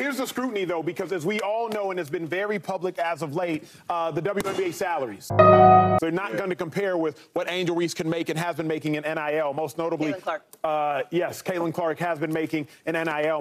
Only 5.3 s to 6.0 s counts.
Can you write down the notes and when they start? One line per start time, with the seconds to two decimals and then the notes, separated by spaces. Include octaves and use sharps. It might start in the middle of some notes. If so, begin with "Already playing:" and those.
Already playing: G#1
5.39 F#3 D#5
5.53 F#5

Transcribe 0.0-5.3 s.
Here's the scrutiny, though, because as we all know, and it's been very public as of late, uh, the WNBA salaries.